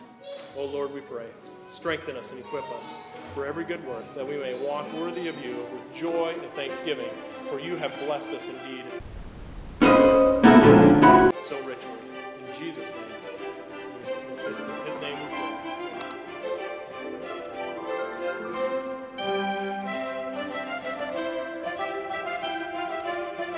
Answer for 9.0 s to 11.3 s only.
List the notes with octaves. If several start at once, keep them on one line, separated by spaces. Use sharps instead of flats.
C#4 B4 C5 D#5
A#3 B3 E4 F#4 G4 A4
F2 G#2 D3 F3 C#4 D4
D2 E4 F#4 B5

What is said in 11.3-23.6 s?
so richly. In Jesus' name. In his name